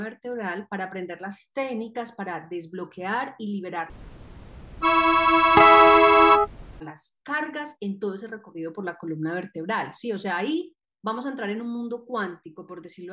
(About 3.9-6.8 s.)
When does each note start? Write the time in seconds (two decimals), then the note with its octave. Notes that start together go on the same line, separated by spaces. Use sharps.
4.83 E4 C#6 E6
5.57 G#4 E5